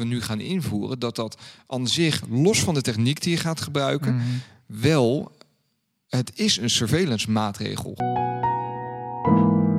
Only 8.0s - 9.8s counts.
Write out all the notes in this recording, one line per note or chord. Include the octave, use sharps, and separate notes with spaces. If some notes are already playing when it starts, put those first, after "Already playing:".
Already playing: B2 F#3 B3 F#5
G#5
A#5
G#2 E3 A#3 B5